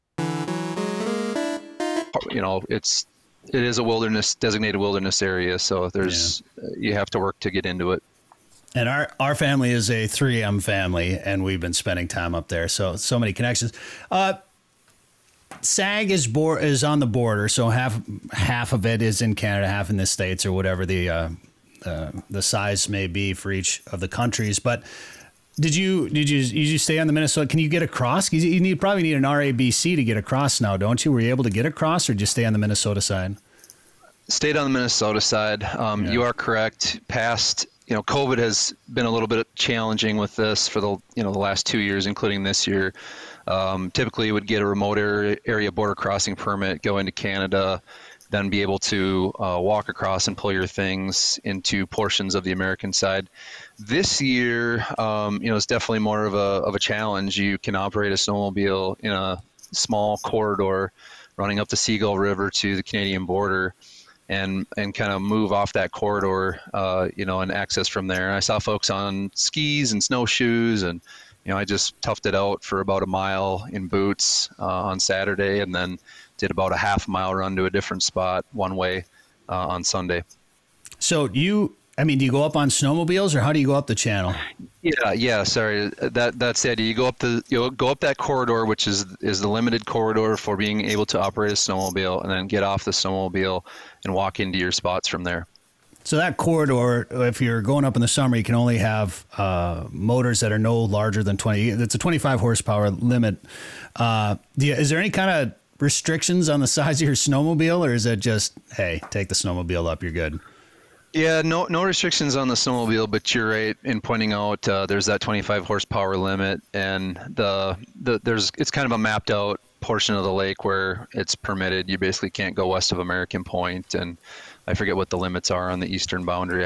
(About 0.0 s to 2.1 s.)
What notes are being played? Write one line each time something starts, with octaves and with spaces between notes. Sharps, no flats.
D3 E3
E3 F#3
F#3 G#3
A3
G#3 A#3
D4 E4
D#4 F4
E4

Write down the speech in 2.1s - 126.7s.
you know it's it is a wilderness designated wilderness area, so there's yeah. you have to work to get into it. And our, our family is a 3M family, and we've been spending time up there. So so many connections. Uh, SAG is bor- is on the border, so half half of it is in Canada, half in the states, or whatever the uh, uh, the size may be for each of the countries. But did you did you did you stay on the Minnesota? Can you get across? You need probably need an RABC to get across now, don't you? Were you able to get across, or just stay on the Minnesota side? Stayed on the Minnesota side. Um, yeah. You are correct. Past you know, COVID has been a little bit challenging with this for the you know the last two years, including this year. Um, typically, you would get a remote area border crossing permit, go into Canada, then be able to uh, walk across and pull your things into portions of the American side. This year, um, you know, it's definitely more of a of a challenge. You can operate a snowmobile in a small corridor running up the Seagull River to the Canadian border and and kind of move off that corridor, uh, you know, and access from there. I saw folks on skis and snowshoes, and you know, I just toughed it out for about a mile in boots uh, on Saturday, and then did about a half mile run to a different spot one way uh, on Sunday. So you I mean, do you go up on snowmobiles, or how do you go up the channel? Yeah, yeah. Sorry, that that's it. You go up the you go up that corridor, which is is the limited corridor for being able to operate a snowmobile, and then get off the snowmobile and walk into your spots from there. So that corridor, if you're going up in the summer, you can only have uh, motors that are no larger than 20. It's a 25 horsepower limit. Uh, you, is there any kind of restrictions on the size of your snowmobile, or is it just hey, take the snowmobile up, you're good? Yeah, no no restrictions on the snowmobile, but you're right in pointing out uh, there's that 25 horsepower limit, and the, the there's it's kind of a mapped out portion of the lake where it's permitted. You basically can't go west of American Point, and I forget what the limits are on the eastern boundary.